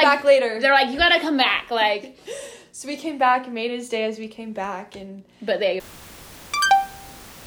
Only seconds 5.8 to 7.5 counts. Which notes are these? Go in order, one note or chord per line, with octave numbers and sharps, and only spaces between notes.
D6
G6
G5